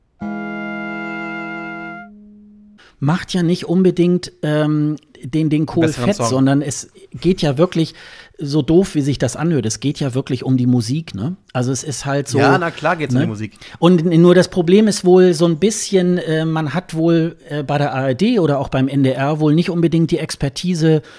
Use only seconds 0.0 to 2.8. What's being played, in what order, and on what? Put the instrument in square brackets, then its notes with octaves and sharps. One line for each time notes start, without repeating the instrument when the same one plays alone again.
[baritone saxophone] E3 [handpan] G#3 [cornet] F5